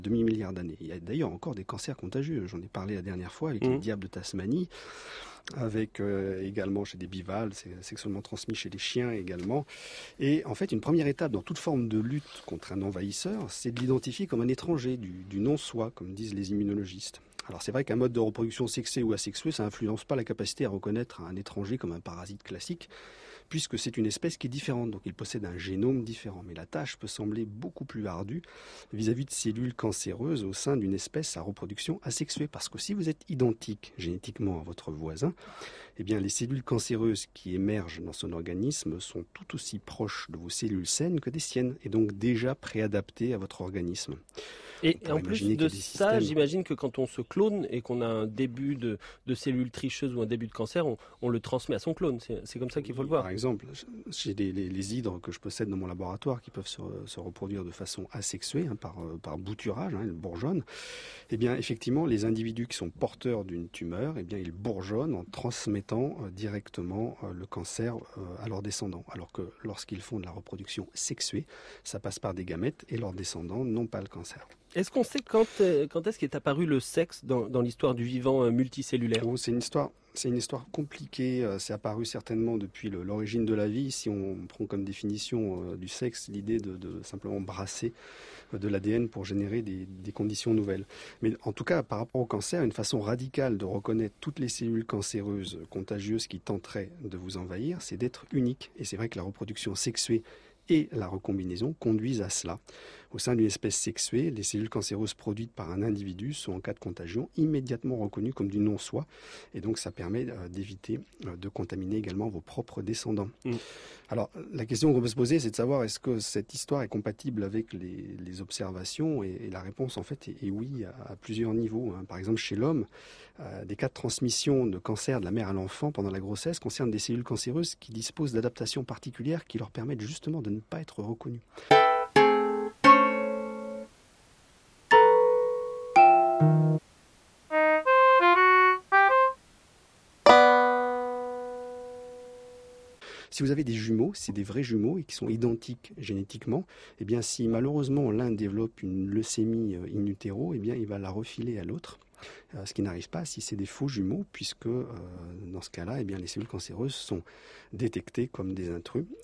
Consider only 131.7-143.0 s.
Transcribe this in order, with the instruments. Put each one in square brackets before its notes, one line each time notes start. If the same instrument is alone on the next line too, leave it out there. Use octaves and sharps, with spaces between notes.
[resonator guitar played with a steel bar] A4 B4 E5 G5
A3 C4 G#4
A3 C#4 C5 C#5
[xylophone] A4 A#5 A6 [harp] B4 C#6 A#6
[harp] F4 E5 E7 [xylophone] G5
[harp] D#3
[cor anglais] D#4
C5
F4
F#4
G4
C5
[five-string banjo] B3 D5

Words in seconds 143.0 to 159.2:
Si vous avez des jumeaux, c'est des vrais jumeaux et qui sont identiques génétiquement, eh bien si malheureusement l'un développe une leucémie euh, in utero, eh bien il va la refiler à l'autre. Euh, ce qui n'arrive pas si c'est des faux jumeaux, puisque euh, dans ce cas-là, eh les cellules cancéreuses sont détectées comme des intrus